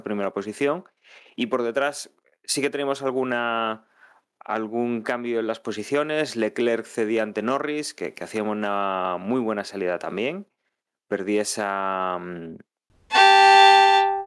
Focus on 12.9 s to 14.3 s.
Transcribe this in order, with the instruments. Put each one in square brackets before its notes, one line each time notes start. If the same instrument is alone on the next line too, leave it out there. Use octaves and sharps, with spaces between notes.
[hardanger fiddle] G4 A5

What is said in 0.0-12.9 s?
primera posición. Y por detrás sí que tenemos alguna, algún cambio en las posiciones. Leclerc cedía ante Norris, que, que hacía una muy buena salida también. Perdí esa, mm,